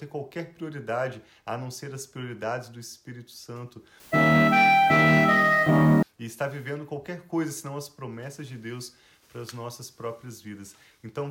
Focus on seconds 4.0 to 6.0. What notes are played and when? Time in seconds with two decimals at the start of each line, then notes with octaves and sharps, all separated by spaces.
4.13 D#3 G3 A#3 C#4 E5
4.52 G5
4.90 D#3 G3 A#3 C#4 E5
5.28 D#5
5.66 D#3 G3 A#3 C#4